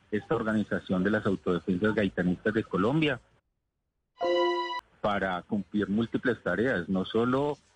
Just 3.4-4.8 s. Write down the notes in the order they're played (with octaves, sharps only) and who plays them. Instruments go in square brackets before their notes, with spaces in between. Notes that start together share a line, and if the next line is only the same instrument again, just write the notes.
[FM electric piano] F4 C5 F5 [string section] B5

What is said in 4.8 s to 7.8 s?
para cumplir múltiples tareas, no solo